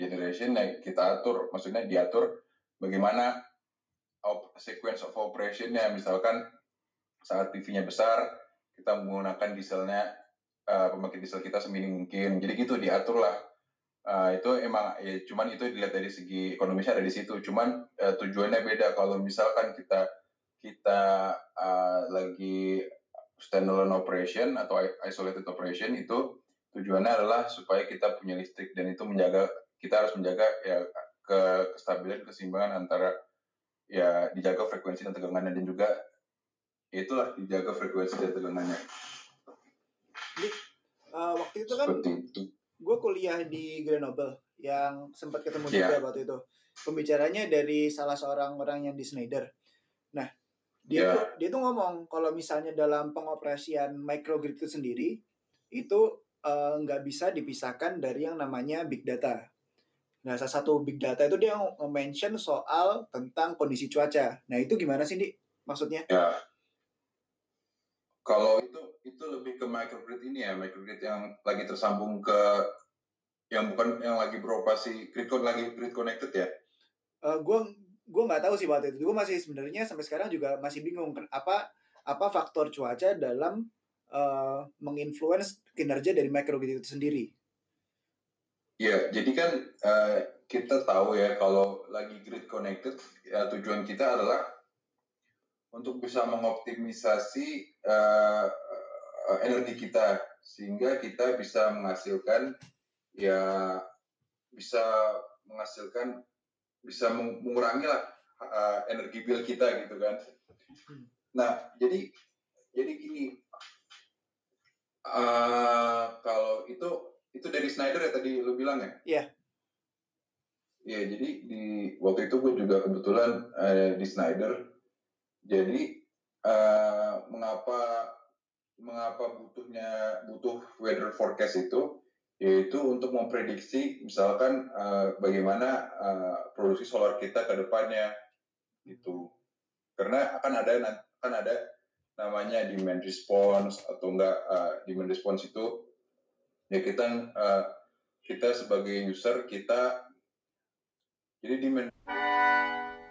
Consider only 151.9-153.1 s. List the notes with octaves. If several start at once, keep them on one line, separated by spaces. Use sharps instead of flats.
B3 D4 G#4 B4 F#5 B5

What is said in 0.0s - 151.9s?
generation, ya kita atur, maksudnya diatur bagaimana sequence of operation-nya. Misalkan saat PV-nya besar kita menggunakan dieselnya uh, pembangkit diesel kita seminim mungkin. Jadi gitu diatur lah uh, itu emang ya cuman itu dilihat dari segi ekonomisnya ada di situ. Cuman uh, tujuannya beda. Kalau misalkan kita kita uh, lagi standalone operation atau isolated operation itu tujuannya adalah supaya kita punya listrik. Dan itu menjaga kita harus menjaga ya ke kestabilan keseimbangan antara ya dijaga frekuensi dan tegangannya dan juga itulah dijaga frekuensi dan tegangannya. Jadi, uh, waktu itu kan gue kuliah di Grenoble yang sempat ketemu yeah. juga waktu itu. Pembicaranya dari salah seorang orang yang di Schneider. Nah, dia yeah. tuh, dia tuh ngomong kalau misalnya dalam pengoperasian microgrid itu sendiri itu eh, nggak uh, bisa dipisahkan dari yang namanya big data. Nah, salah satu big data itu dia mention soal tentang kondisi cuaca. Nah, itu gimana sih, Di? Maksudnya? Ya. Kalau itu itu lebih ke microgrid ini ya, microgrid yang lagi tersambung ke yang bukan yang lagi beroperasi grid lagi grid connected ya. Uh, gue gue nggak tahu sih waktu itu. Gue masih sebenarnya sampai sekarang juga masih bingung apa apa faktor cuaca dalam uh, menginfluence kinerja dari microgrid itu sendiri. Ya, jadi kan uh, kita tahu ya kalau lagi grid connected, ya tujuan kita adalah untuk bisa mengoptimisasi uh, energi kita sehingga kita bisa menghasilkan ya bisa menghasilkan bisa mengurangi lah uh, energi bill kita gitu kan. Nah, jadi jadi gini uh, kalau itu itu dari Snyder ya tadi lu bilang ya? Iya. Yeah. Iya, jadi di waktu itu gue juga kebetulan uh, di Snyder. Jadi uh, mengapa mengapa butuhnya butuh weather forecast itu yaitu untuk memprediksi misalkan uh, bagaimana uh, produksi solar kita ke depannya gitu. Karena akan ada akan ada namanya demand response atau enggak uh, demand response itu ya kita uh, kita sebagai user kita jadi demand